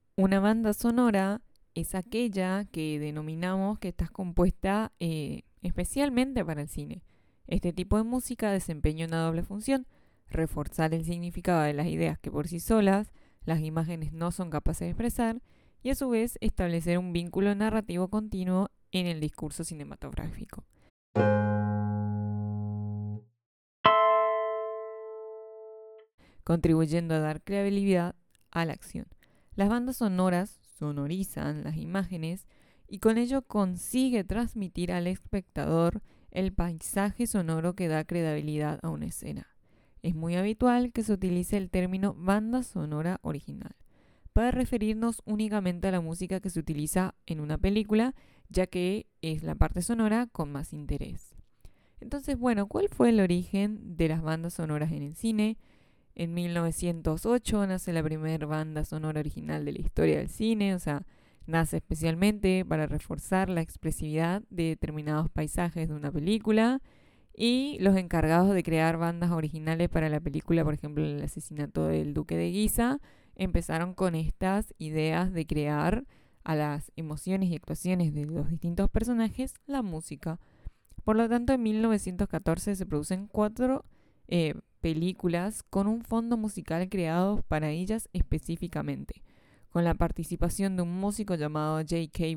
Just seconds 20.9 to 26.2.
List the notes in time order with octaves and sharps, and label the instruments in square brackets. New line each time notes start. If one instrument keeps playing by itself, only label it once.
[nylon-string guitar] G#2 C5
[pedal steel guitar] A4 E5 C6 E6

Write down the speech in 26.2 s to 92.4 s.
contribuyendo a dar credibilidad a la acción. Las bandas sonoras sonorizan las imágenes y con ello consigue transmitir al espectador el paisaje sonoro que da credibilidad a una escena es muy habitual que se utilice el término banda sonora original para referirnos únicamente a la música que se utiliza en una película, ya que es la parte sonora con más interés. Entonces, bueno, ¿cuál fue el origen de las bandas sonoras en el cine? En 1908 nace la primera banda sonora original de la historia del cine, o sea, nace especialmente para reforzar la expresividad de determinados paisajes de una película y los encargados de crear bandas originales para la película, por ejemplo, el asesinato del duque de Guisa, empezaron con estas ideas de crear a las emociones y actuaciones de los distintos personajes la música. Por lo tanto, en 1914 se producen cuatro eh, películas con un fondo musical creado para ellas específicamente, con la participación de un músico llamado J.K.